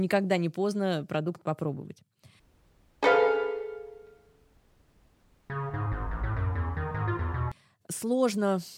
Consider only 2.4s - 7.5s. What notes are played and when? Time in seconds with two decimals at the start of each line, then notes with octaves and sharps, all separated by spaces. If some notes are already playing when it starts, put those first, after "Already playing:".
3.03 G#4 A4 B4 F5
5.50 C#3
5.74 G#2
5.92 G#1
6.11 A1
6.23 A2
6.36 F#2
6.55 E2
6.77 D#3
6.94 G#2
7.08 F4
7.19 E2
7.34 B2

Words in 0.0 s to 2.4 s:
никогда не поздно продукт попробовать.